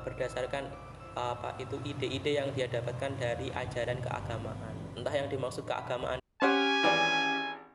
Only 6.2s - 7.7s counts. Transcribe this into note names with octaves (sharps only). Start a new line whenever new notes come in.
C#4 G4 C5 C#5 F#5 G#5
G#1 E3 D5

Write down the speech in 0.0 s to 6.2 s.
berdasarkan apa itu ide-ide yang dia dapatkan dari ajaran keagamaan. Entah yang dimaksud keagamaan